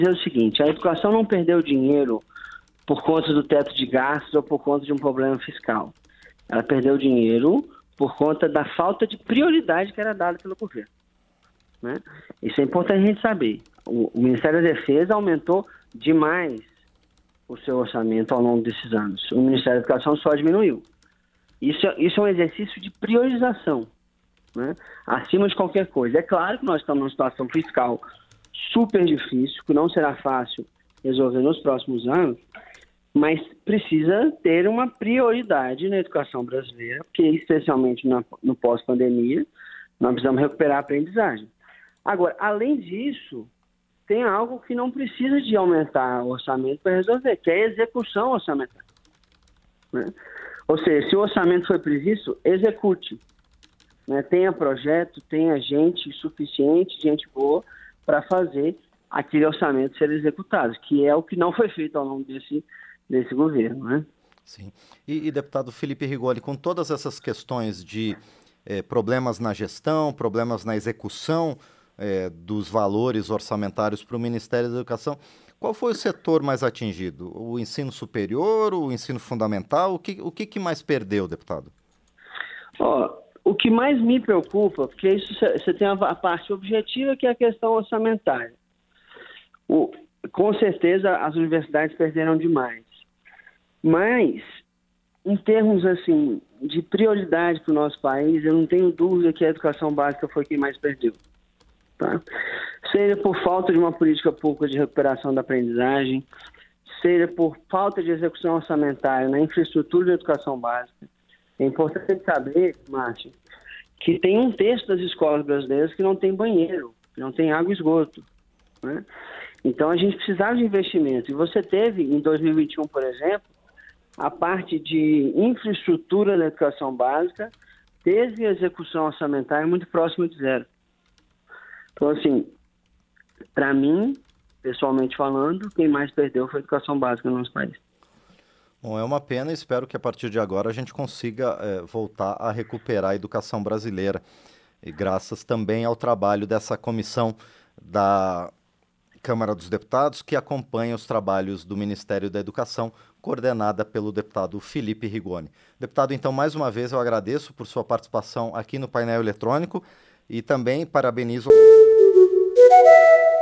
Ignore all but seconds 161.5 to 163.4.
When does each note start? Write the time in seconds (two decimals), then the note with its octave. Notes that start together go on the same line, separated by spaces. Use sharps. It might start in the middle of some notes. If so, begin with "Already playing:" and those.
Already playing: A4
161.99 G4
162.13 F#4
162.57 B4
162.71 F#5
162.85 E5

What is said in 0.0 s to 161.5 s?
dizer o seguinte: a educação não perdeu dinheiro por conta do teto de gastos ou por conta de um problema fiscal. Ela perdeu dinheiro por conta da falta de prioridade que era dada pelo governo. Né? Isso é importante a gente saber. O, o Ministério da Defesa aumentou demais o seu orçamento ao longo desses anos. O Ministério da Educação só diminuiu. Isso, isso é um exercício de priorização, né? acima de qualquer coisa. É claro que nós estamos numa situação fiscal super difícil, que não será fácil resolver nos próximos anos, mas precisa ter uma prioridade na educação brasileira, porque especialmente na, no pós-pandemia, nós precisamos recuperar a aprendizagem. Agora, além disso, tem algo que não precisa de aumentar o orçamento para resolver, que é a execução orçamentária. Né? Ou seja, se o orçamento foi previsto, execute. Né? Tenha projeto, tenha gente suficiente, gente boa, para fazer aquele orçamento ser executado, que é o que não foi feito ao longo desse, desse governo. Né? Sim. E, e deputado Felipe Rigoli, com todas essas questões de eh, problemas na gestão, problemas na execução eh, dos valores orçamentários para o Ministério da Educação, qual foi o setor mais atingido? O ensino superior, o ensino fundamental? O que, o que, que mais perdeu, deputado? Oh, o que mais me preocupa, porque isso você tem a parte objetiva, que é a questão orçamentária. O, com certeza as universidades perderam demais. Mas, em termos assim de prioridade para o nosso país, eu não tenho dúvida que a educação básica foi quem mais perdeu. Tá? Seja por falta de uma política pública de recuperação da aprendizagem, seja por falta de execução orçamentária na infraestrutura de educação básica, é importante saber, Márcio, que tem um terço das escolas brasileiras que não tem banheiro, que não tem água e esgoto. Né? Então a gente precisava de investimento. E você teve, em 2021, por exemplo, a parte de infraestrutura da educação básica teve a execução orçamentária muito próxima de zero. Então, assim, para mim, pessoalmente falando, quem mais perdeu foi a educação básica no nosso país. Bom, é uma pena e espero que a partir de agora a gente consiga é, voltar a recuperar a educação brasileira. E graças também ao trabalho dessa comissão da Câmara dos Deputados que acompanha os trabalhos do Ministério da Educação, coordenada pelo deputado Felipe Rigoni. Deputado, então, mais uma vez eu agradeço por sua participação aqui no painel eletrônico e também parabenizo